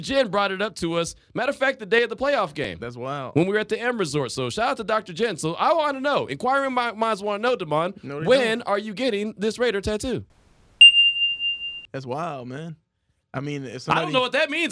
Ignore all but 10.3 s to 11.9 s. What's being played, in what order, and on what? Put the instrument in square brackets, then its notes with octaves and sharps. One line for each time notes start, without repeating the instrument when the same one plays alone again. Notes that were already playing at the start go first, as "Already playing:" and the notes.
[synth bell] F7